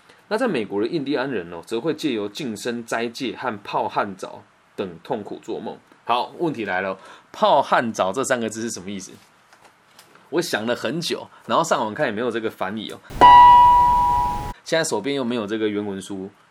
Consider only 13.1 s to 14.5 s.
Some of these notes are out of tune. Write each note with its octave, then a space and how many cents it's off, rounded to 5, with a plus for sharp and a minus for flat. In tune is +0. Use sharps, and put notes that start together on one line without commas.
G#5 +0 B5 -25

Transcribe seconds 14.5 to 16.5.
现在手边又没有这个原文书，